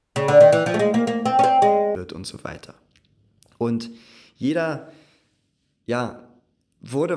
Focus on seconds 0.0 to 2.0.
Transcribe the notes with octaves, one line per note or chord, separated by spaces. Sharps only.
C#3
D3
D#3
E3
F3
A3
G#3
A#3
A#3
C4
C#4
C4
G#3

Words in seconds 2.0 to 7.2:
wird und so weiter. Und jeder, ja, wurde